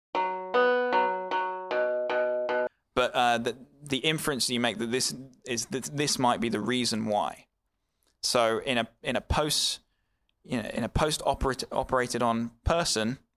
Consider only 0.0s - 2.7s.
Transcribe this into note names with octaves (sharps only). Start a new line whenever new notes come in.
F#3
B3
F#3
F#3
B2
B2
B2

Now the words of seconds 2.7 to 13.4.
but uh, the the inference you make that this is that this might be the reason why. So in a in a post you know, in a post operated on person